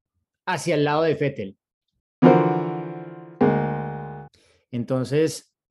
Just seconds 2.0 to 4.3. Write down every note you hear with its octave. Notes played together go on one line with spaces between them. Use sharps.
D3 E3 F3 F#4 A#4 C5
D2 G#3 A#3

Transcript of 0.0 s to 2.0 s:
hacia el lado de Vettel.